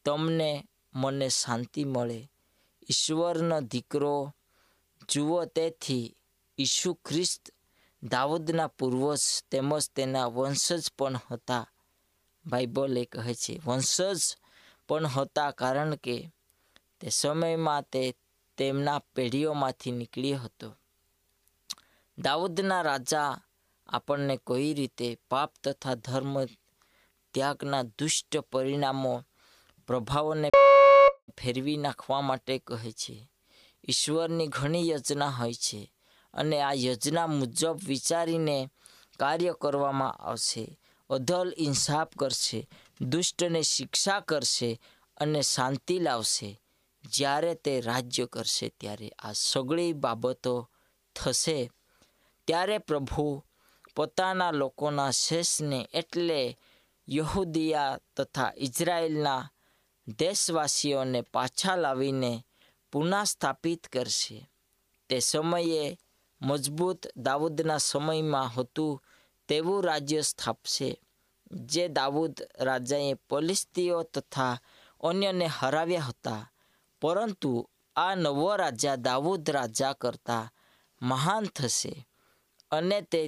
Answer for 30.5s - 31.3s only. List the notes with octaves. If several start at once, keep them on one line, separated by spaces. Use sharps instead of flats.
C#5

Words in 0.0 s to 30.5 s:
તમને મને શાંતિ મળે. ઈશ્વરનો દીકરો, જુઓ તેથી ઈસુ ખ્રિસ્ત દાઉદના પૂર્વજ તેમજ તેના વંશજ પણ હતા. બાઇબલે કહે છે, વંશજ પણ હતા કારણ કે તે સમયમાં તે તેમના પેઢીઓમાંથી નીકળ્યો હતો. દાઉદના રાજા આપણને કોઈ રીતે પાપ તથા ધર્મ ત્યાગના દુષ્ટ પરિણામો, પ્રભાવોને